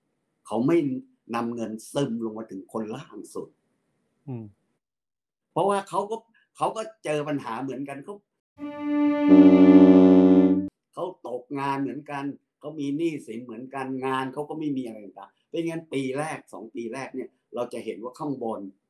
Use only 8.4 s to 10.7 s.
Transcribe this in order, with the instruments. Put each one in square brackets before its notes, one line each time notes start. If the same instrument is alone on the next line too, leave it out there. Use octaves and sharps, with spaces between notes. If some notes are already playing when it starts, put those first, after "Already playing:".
[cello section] D4
[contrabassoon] F#2